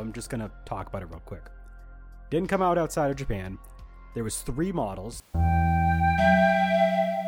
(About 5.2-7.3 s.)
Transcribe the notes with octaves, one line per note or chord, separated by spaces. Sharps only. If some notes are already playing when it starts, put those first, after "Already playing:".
E2 G5
F#3 E5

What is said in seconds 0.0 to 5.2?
I'm just going to talk about it real quick. Didn't come out outside of Japan. There was three models.